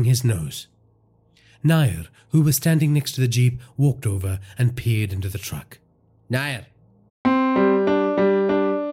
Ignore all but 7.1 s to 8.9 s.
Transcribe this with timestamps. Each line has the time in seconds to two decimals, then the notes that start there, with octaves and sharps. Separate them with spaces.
7.25 C4
7.56 G3
7.87 D4
8.17 G3
8.49 D4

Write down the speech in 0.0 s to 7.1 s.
his nose. Nair, who was standing next to the jeep, walked over and peered into the truck. Nair,